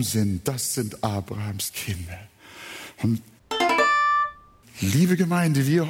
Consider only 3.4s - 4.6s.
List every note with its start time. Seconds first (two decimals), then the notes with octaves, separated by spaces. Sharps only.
3.51 A4
3.60 F4
3.69 E4
3.78 D5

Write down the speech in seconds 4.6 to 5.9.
Liebe Gemeinde, wir